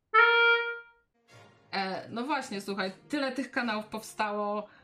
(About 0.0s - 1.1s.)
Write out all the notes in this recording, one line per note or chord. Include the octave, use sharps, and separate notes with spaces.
A4
A#4